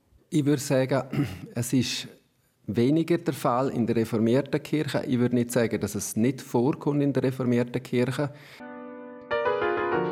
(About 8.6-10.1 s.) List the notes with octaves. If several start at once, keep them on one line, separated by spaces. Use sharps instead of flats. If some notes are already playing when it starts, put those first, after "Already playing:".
Already playing: B3 D4
A#4 D5
G#4 B4
F4 G#4
F4 G#4
D3 F3 F#4 A#4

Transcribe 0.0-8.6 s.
Ich würde sagen, es ist weniger der Fall in der reformierten Kirche. Ich würde nicht sagen, dass es nicht vorkommt in der reformierten Kirche,